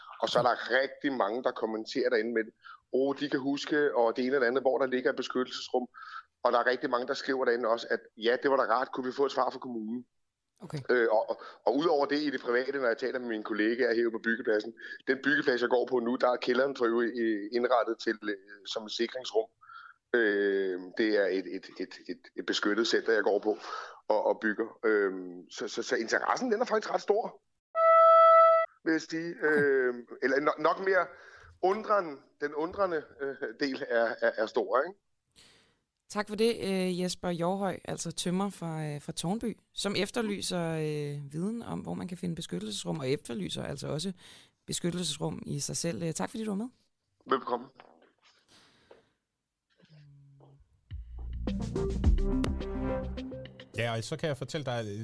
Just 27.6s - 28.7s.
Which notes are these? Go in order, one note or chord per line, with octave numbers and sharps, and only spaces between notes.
E5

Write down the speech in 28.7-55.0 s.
vil jeg sige. Øh, eller nok mere undrende, den undrende øh, del er, er, er stor, ikke? Tak for det, øh, Jesper Jorhøj, altså tømmer fra, øh, fra Tornby, som efterlyser øh, viden om, hvor man kan finde beskyttelsesrum, og efterlyser altså også beskyttelsesrum i sig selv. Øh, tak fordi du var med. Velkommen. Ja, og så kan jeg fortælle dig